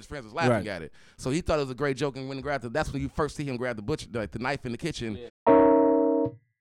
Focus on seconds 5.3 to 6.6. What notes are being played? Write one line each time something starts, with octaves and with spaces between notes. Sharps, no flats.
C#4 D#4 A#4 C#5 E5 A#5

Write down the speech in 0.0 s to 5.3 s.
his friends was laughing Right. at it. So he thought it was a great joke and went and grabbed it. That's when you first see him grab the butcher like the knife in the kitchen